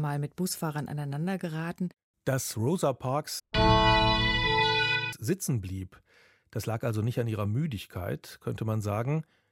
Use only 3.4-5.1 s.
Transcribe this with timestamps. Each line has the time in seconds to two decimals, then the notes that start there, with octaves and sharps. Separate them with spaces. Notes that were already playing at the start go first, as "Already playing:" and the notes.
3.55 D1 A1 A#2 A3 E4 B4
4.44 D3 E3 A4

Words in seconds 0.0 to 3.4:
mal mit Busfahrern aneinandergeraten. Dass Rosa Parks